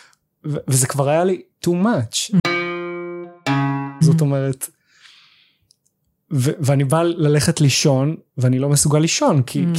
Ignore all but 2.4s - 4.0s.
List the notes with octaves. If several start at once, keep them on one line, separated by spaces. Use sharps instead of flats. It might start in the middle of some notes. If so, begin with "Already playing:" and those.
F3
C#3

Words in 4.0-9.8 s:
זאת אומרת, ו- ואני בא ללכת לישון ואני לא מסוגל לישון כי, mm.